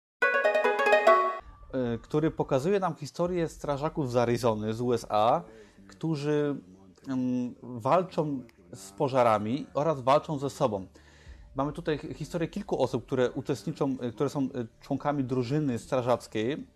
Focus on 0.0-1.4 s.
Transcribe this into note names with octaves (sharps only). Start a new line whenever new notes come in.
B4 C#5
C#5
G#4 D#5
D#5
G#4 B4
C#5
G#4
D#5
F#4 E5